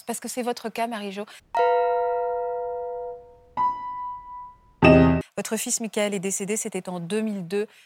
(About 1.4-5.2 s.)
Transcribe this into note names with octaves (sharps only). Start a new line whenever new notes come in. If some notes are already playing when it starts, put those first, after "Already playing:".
B4 F5 A#5
B5
E2 C3 G4 D#5 E7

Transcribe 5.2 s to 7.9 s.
Votre fils Michael est décédé, c'était en 2002.